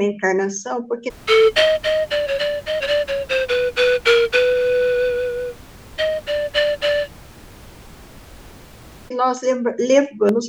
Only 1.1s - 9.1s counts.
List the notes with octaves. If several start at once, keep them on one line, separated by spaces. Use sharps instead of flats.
A4
D#5
D#5
D5
C#5
D5
D#5
C#5
D5
C#5
C5
B4
B4
A#4
B4
D#5
D5
D5
D5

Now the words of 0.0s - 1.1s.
encarnação, porque